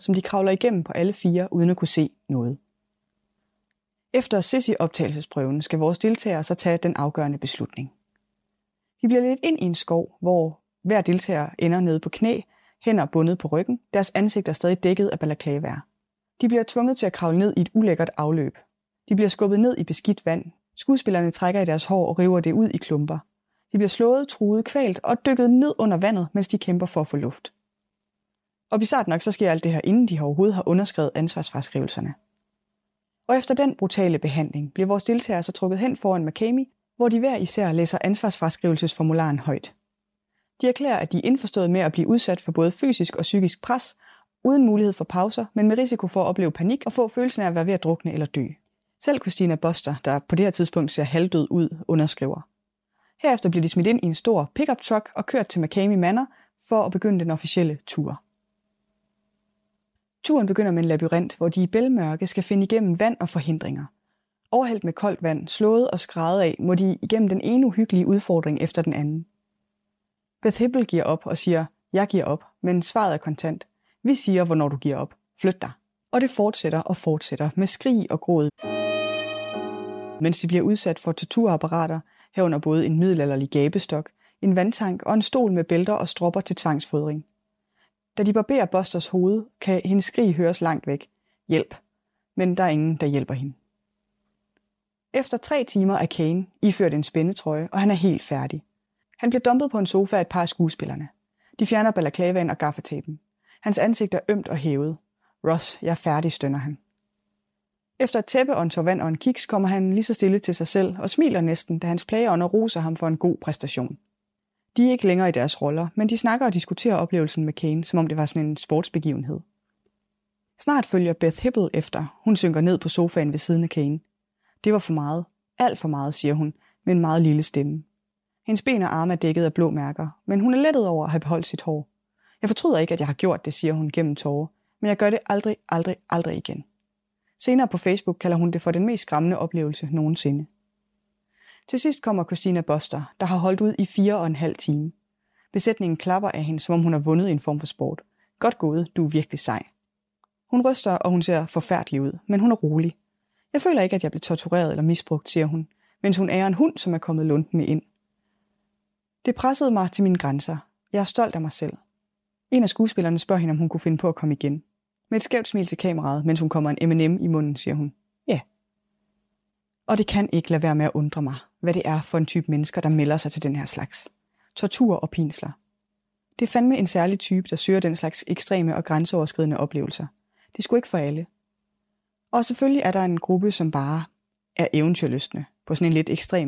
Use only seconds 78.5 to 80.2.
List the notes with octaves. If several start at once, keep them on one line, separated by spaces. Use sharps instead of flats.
A2 G#3 D#4 F#4 D#5
A2 G#3 D#4 F#4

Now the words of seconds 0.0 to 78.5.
som de kravler igennem på alle fire, uden at kunne se noget. Efter Sissy-optagelsesprøven skal vores deltagere så tage den afgørende beslutning. De bliver lidt ind i en skov, hvor hver deltager ender nede på knæ, hænder bundet på ryggen, deres ansigt er stadig dækket af balaklavaer. De bliver tvunget til at kravle ned i et ulækkert afløb. De bliver skubbet ned i beskidt vand. Skuespillerne trækker i deres hår og river det ud i klumper. De bliver slået, truet, kvalt og dykket ned under vandet, mens de kæmper for at få luft. Og bizart nok så sker alt det her, inden de overhovedet har underskrevet ansvarsfraskrivelserne. Og efter den brutale behandling bliver vores deltagere så trukket hen foran McCamey, hvor de hver især læser ansvarsfraskrivelsesformularen højt. De erklærer, at de er indforstået med at blive udsat for både fysisk og psykisk pres, uden mulighed for pauser, men med risiko for at opleve panik og få følelsen af at være ved at drukne eller dø. Selv Christina Boster, der på det her tidspunkt ser halvdød ud, underskriver. Herefter bliver de smidt ind i en stor pickup truck og kørt til McCamey Manor for at begynde den officielle tur. Turen begynder med en labyrint, hvor de i bælmørke skal finde igennem vand og forhindringer. Overhældt med koldt vand, slået og skrædet af, må de igennem den ene uhyggelige udfordring efter den anden. Beth Hibble giver op og siger, jeg giver op, men svaret er kontant. Vi siger, hvornår du giver op. Flyt dig. Og det fortsætter og fortsætter med skrig og gråd,